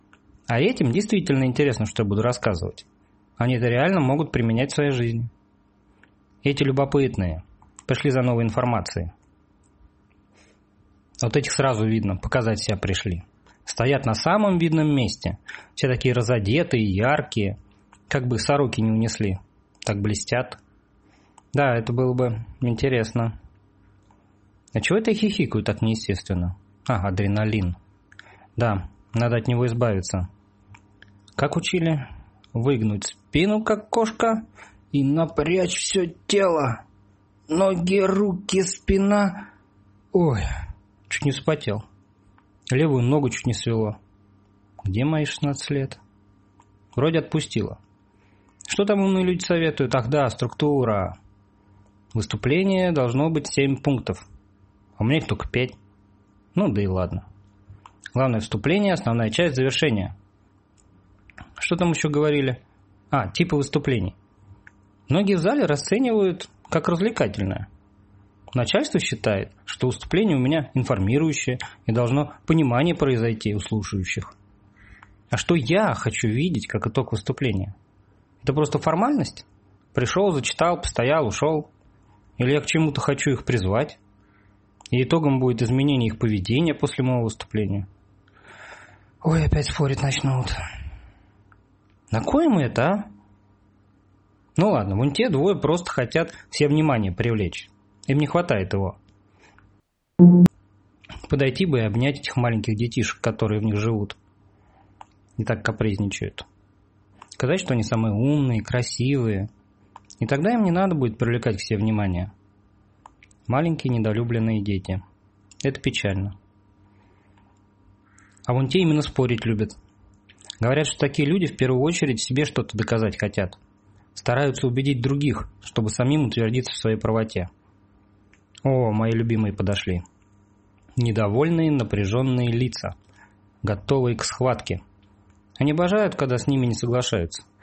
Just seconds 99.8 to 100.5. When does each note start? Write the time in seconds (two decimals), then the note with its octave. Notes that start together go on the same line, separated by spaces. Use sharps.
100.19 F3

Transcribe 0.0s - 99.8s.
А этим действительно интересно, что я буду рассказывать. Они это реально могут применять в своей жизни. Эти любопытные. Пришли за новой информацией. Вот этих сразу видно, показать себя пришли. Стоят на самом видном месте. Все такие разодетые, яркие. Как бы сороки не унесли. Так блестят. Да, это было бы интересно. А чего это хихикают так неестественно? А, адреналин. Да, надо от него избавиться. Как учили? Выгнуть спину, как кошка, и напрячь все тело. Ноги, руки, спина. Ой, чуть не вспотел. Левую ногу чуть не свело. Где мои 16 лет? Вроде отпустила. Что там умные люди советуют? Ах да, структура. Выступление должно быть 7 пунктов. А у меня их только 5. Ну да и ладно. Главное вступление, основная часть, завершения. Что там еще говорили? А, типы выступлений. Многие в зале расценивают как развлекательное. Начальство считает, что выступление у меня информирующее и должно понимание произойти у слушающих. А что я хочу видеть как итог выступления? Это просто формальность? Пришел, зачитал, постоял, ушел? Или я к чему-то хочу их призвать? И итогом будет изменение их поведения после моего выступления? Ой, опять спорить начнут. На кой им это, а? Ну ладно, вон те двое просто хотят все внимание привлечь. Им не хватает его.